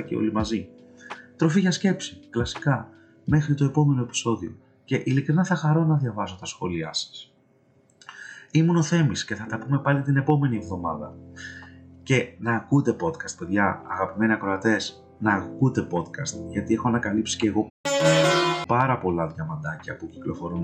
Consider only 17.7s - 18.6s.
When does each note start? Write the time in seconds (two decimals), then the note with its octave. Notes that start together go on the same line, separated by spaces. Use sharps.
17.85 C#4
18.00 D#2 C#4
18.24 E3 F4